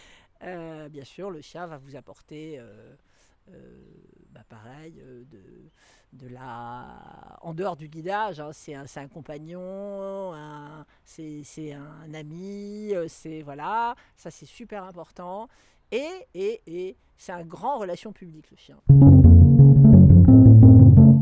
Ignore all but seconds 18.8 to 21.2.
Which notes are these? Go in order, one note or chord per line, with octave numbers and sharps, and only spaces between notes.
C#3
F#2 C#4
C4
F2 A#3
C#3
C#3
C#3
A3
F#2 F#3
F#2 F3
A2 C4
A2
F#2 C4
C#3
C#3 A3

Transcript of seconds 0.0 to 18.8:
euh, bien sûr, le chien va vous apporter, euh, bah, pareil, de, de la, en dehors du guidage, hein, c'est un, un, compagnon, c'est un ami, c'est voilà, ça c'est super important. Et, et, et c'est un grand relation publique le chien.